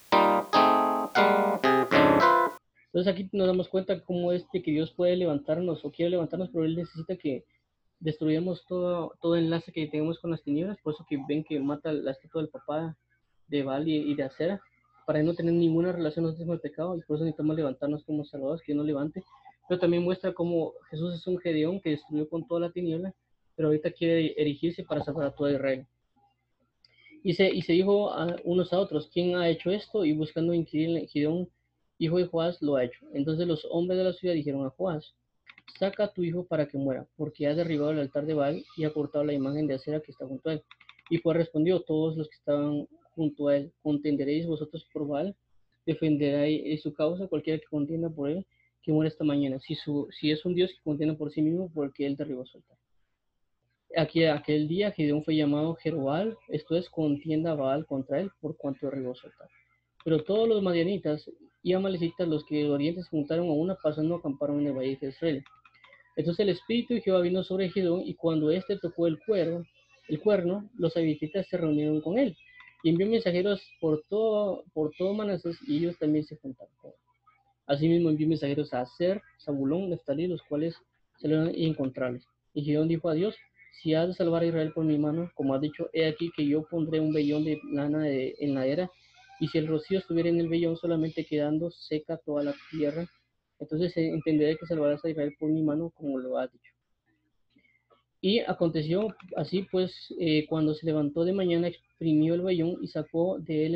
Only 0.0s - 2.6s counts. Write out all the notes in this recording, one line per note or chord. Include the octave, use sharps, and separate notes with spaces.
G3 A#3 D#4 F4
A3 C4 D#4 G#4
G3 G#3 A#3 F5 F#5
C3 G#4
F2 G#2 C#3 G#3 D4
F4 B4 C5 E5